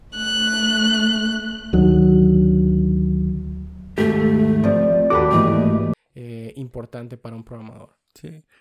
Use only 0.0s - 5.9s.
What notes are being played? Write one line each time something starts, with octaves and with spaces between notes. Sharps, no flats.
A3 F#6
D2 D3 D#3 F#3
D#2 G#2 A3 G4 A4
F3 C4 D5
D#2 F#4 G4 A4 B4 D6
G#2 E3 A3 A#3 D#5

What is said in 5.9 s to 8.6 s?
eh, importante para un programador. Sí,